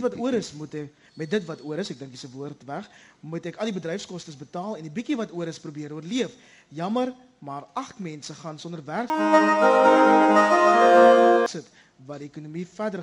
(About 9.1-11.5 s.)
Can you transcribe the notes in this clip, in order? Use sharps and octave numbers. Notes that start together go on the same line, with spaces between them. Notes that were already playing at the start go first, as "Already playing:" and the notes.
Already playing: D#4
G#3
D#5
G#3
D#5
C4 A#4
A#4
D#4 A#4
G#4
G#3 A#4
G#4
G#3
D#5
F4 D#5
D#5
A#3
C5
A#3
F4